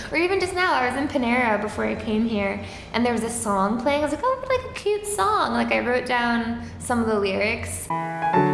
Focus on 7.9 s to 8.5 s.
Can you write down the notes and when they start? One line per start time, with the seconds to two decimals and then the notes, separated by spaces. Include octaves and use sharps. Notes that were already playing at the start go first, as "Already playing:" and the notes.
Already playing: E3 B5
8.22 G#5
8.33 D3 F#3 A5